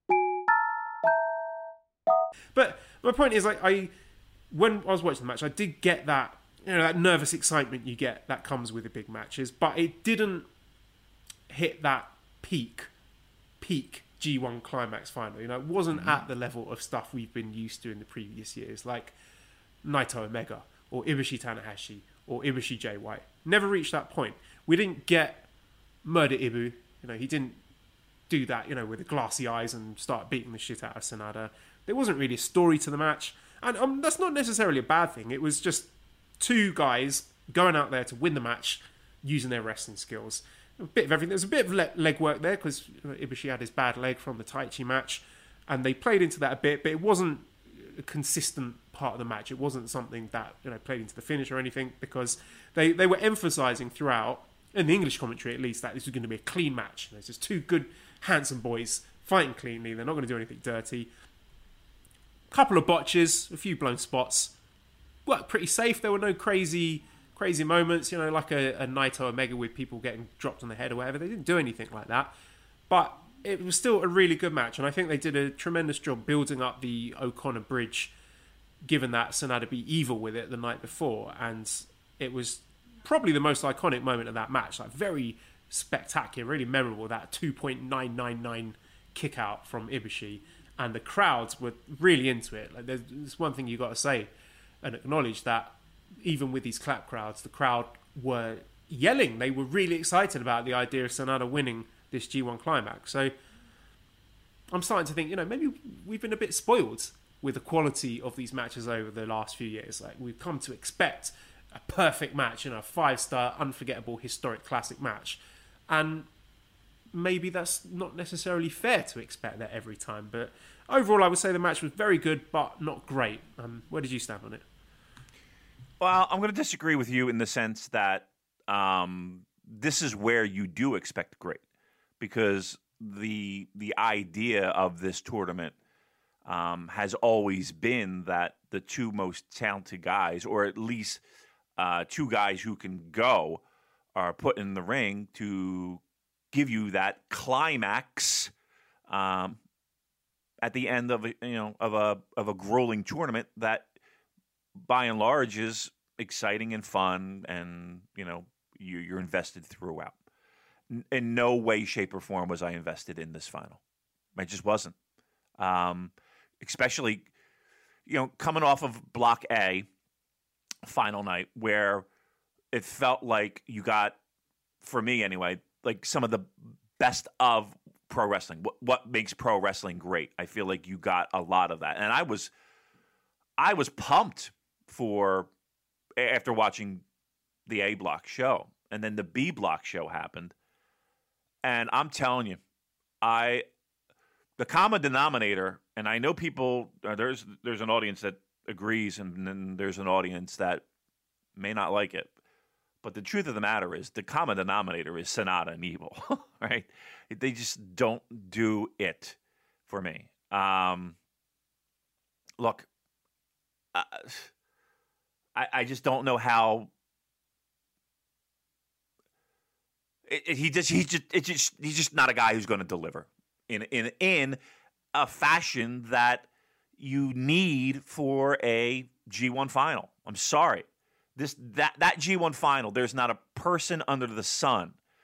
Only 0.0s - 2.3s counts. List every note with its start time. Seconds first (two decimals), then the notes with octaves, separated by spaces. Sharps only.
0.09 F#4 G#5 D7
0.48 A5 A#5 E6 F6 A6
1.04 E5 A5 A#5 G6
2.07 E5 F#5 A#5 D#6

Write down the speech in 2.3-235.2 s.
But my point is, like, I when I was watching the match, I did get that you know that nervous excitement you get that comes with the big matches, but it didn't hit that peak peak G1 climax final. You know, it wasn't mm-hmm. at the level of stuff we've been used to in the previous years, like Naito Omega or Ibushi Tanahashi or Ibushi Jay White. Never reached that point. We didn't get Murder Ibu You know, he didn't do that, you know, with the glassy eyes and start beating the shit out of Sanada. There wasn't really a story to the match, and um, that's not necessarily a bad thing. It was just two guys going out there to win the match using their wrestling skills. A bit of everything. There's a bit of leg work there because Ibushi had his bad leg from the Taichi match, and they played into that a bit, but it wasn't a consistent part of the match. It wasn't something that you know played into the finish or anything because they they were emphasising throughout in the English commentary at least that this was going to be a clean match. There's just two good handsome boys fighting cleanly. They're not going to do anything dirty. Couple of botches, a few blown spots. Worked pretty safe. There were no crazy crazy moments, you know, like a, a Naito Omega with people getting dropped on the head or whatever. They didn't do anything like that. But it was still a really good match, and I think they did a tremendous job building up the O'Connor bridge, given that Sanada be evil with it the night before, and it was probably the most iconic moment of that match. Like very spectacular, really memorable. That two point nine nine nine kick out from Ibushi, and the crowds were really into it. Like there's, there's one thing you got to say and acknowledge that even with these clap crowds, the crowd were yelling. They were really excited about the idea of Sanada winning this G1 climax. So I'm starting to think, you know, maybe we've been a bit spoiled with the quality of these matches over the last few years. Like we've come to expect a perfect match, know, a five star, unforgettable, historic classic match. And maybe that's not necessarily fair to expect that every time. But overall, I would say the match was very good, but not great. Um, where did you stand on it? Well, I'm going to disagree with you in the sense that um, this is where you do expect great, because the the idea of this tournament um, has always been that the two most talented guys, or at least uh, two guys who can go, are put in the ring to give you that climax um, at the end of a, you know of a of a grueling tournament that by and large is exciting and fun, and you know you, you're invested throughout. In no way, shape, or form was I invested in this final. I just wasn't. Um, especially, you know, coming off of Block A, final night, where it felt like you got, for me anyway, like some of the best of pro wrestling. What, what makes pro wrestling great? I feel like you got a lot of that, and I was, I was pumped for after watching the A block show. And then the B block show happened. And I'm telling you, I the common denominator, and I know people uh, there's there's an audience that agrees and then there's an audience that may not like it. But the truth of the matter is the common denominator is Sanada and Evil, right? They just don't do it for me. Um, look, uh, I, I just don't know how. It, it, he just he's just it's just he's just not a guy who's going to deliver in in in a fashion that you need for a G1 final. I'm sorry. This that that G1 final, there's not a person under the sun